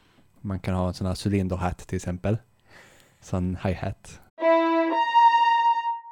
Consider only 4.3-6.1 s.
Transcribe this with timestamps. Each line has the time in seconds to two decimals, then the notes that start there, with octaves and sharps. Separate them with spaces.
4.43 E4
4.94 A#5